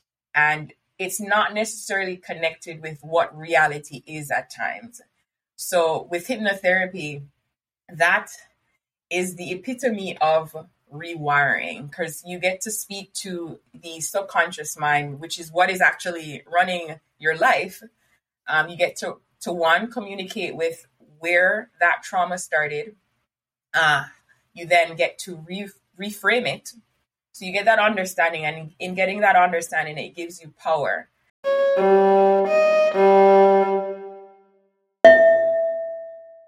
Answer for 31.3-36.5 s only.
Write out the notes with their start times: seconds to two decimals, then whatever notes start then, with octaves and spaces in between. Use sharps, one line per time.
31.45 C#5
31.77 G3
32.48 D#5
32.95 G3
35.05 E5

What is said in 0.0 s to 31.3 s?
and it's not necessarily connected with what reality is at times so with hypnotherapy that is the epitome of rewiring because you get to speak to the subconscious mind which is what is actually running your life um, you get to to one communicate with where that trauma started. Uh, you then get to re- reframe it. So you get that understanding, and in getting that understanding, it gives you power,